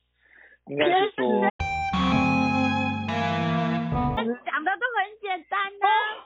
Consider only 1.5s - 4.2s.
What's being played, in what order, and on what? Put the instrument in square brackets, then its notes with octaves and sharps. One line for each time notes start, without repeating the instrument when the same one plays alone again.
[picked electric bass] D#2 [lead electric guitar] G5
[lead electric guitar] E2 C#3 [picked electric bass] F#3 [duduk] C4
[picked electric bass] G2 D3 A3 [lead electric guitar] G#5
[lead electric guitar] E3 [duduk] A#3
[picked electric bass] D#1 C#2 D3 [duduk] B3